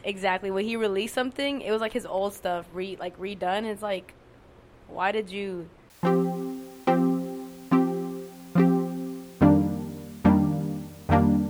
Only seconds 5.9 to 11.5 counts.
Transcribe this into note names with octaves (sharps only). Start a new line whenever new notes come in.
F3 C4 G4
F3 C4 G4
F3 C4 G4
F3 C4 G4
F2 D#3 G3 A#3 D4
F2 D#3 G3 A#3 D4
F2 D#3 G3 A#3 D4